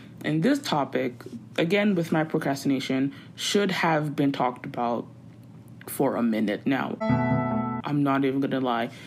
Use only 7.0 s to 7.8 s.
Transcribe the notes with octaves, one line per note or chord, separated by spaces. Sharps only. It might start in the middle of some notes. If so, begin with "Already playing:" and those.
Already playing: A3 E5
B2
B2
A3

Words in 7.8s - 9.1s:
I'm not even gonna lie.